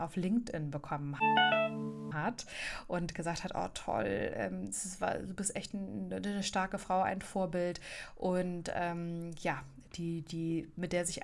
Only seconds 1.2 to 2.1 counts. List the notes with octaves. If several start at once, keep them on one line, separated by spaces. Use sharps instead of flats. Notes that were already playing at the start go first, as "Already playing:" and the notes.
Already playing: D3 A3 A5
F#5
E5